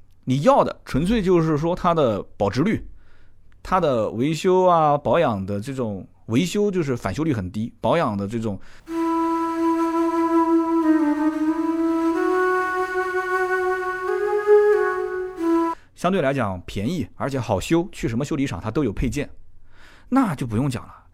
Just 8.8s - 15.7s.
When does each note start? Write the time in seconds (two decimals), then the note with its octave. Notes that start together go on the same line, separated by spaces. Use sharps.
8.88 E4
10.83 D#4
11.00 D4
11.15 D#4
11.32 D#4
11.48 E4
12.14 F#4
14.08 G#4
14.73 F#4
15.38 E4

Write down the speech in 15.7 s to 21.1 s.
相对来讲便宜而且好修，去什么修理厂它都有配件，那就不用讲了。